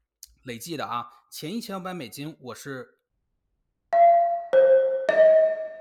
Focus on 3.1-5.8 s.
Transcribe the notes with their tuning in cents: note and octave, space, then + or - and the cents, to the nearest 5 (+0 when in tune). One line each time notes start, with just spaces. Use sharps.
F5 -30
C5 +20
D#5 +35